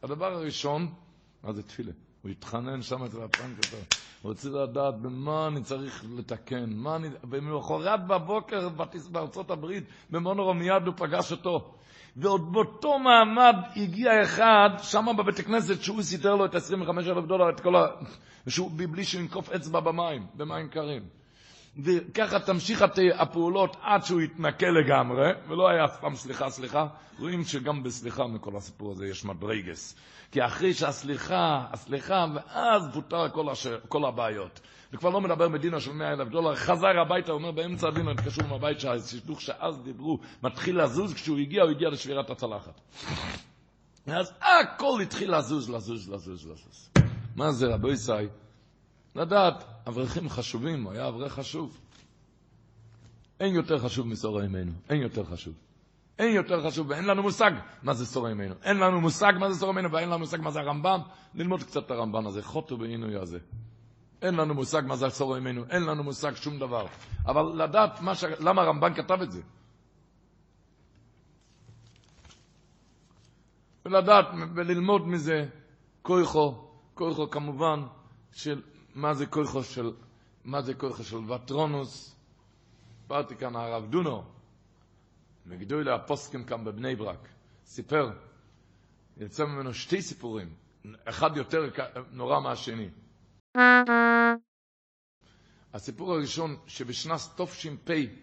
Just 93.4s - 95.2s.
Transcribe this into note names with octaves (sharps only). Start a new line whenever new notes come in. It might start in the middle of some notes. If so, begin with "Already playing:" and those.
B3
A#3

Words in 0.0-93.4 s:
הדבר הראשון, מה זה תפילה? הוא התחנן שם אצל הפנק הוא רוצה לדעת במה אני צריך לתקן, מה אני... ומחרת בבוקר בארצות הברית, במונורו מיד הוא פגש אותו. ועוד באותו מעמד הגיע אחד, שם בבית הכנסת, שהוא סידר לו את 25 אלף דולר, את כל ה... שהוא, בלי שהוא ינקוף אצבע במים, במים קרים. וככה תמשיך הפעולות עד שהוא יתנקה לגמרי, ולא היה אף פעם סליחה, סליחה. רואים שגם בסליחה מכל הסיפור הזה יש מדרגס. כי אחרי שהסליחה, הסליחה, ואז פותר כל, השאר, כל הבעיות. וכבר לא מדבר מדינה של 100 אלף דולר, חזר הביתה, אומר באמצע הדין, התקשרו מהבית שהשידוך שאז דיברו, מתחיל לזוז, כשהוא הגיע, הוא הגיע לשבירת הצלחת. אז הכל התחיל לזוז, לזוז, לזוז, לזוז. מה זה, רבו ישי? לדעת, אברכים חשובים, הוא היה אברך חשוב. אין יותר חשוב מסור ימינו, אין יותר חשוב. אין יותר חשוב, ואין לנו מושג מה זה סור ימינו. אין לנו מושג מה זה סור ימינו, ואין לנו מושג מה זה הרמב"ם. ללמוד קצת את הרמב"ם הזה, חוטו בעינוי הזה. אין לנו מושג מה זה סור ימינו, אין לנו מושג שום דבר. אבל לדעת ש... למה הרמב"ם כתב את זה. ולדעת וללמוד מזה כויכו, כויכו כמובן של מה זה כויכו של, מה זה כויכו של וטרונוס. סיפרתי כאן הרב דונו, מגדוי הפוסקים כאן בבני ברק, סיפר, יצא ממנו שתי סיפורים, אחד יותר נורא מהשני.